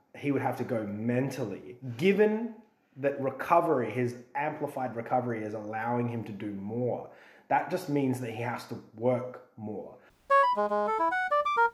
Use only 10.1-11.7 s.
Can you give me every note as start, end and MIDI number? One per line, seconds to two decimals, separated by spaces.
10.30 10.43 73
10.43 10.53 83
10.56 10.66 56
10.70 10.86 56
10.87 10.98 69
10.99 11.09 64
11.12 11.27 78
11.31 11.40 74
11.45 11.56 86
11.57 11.66 70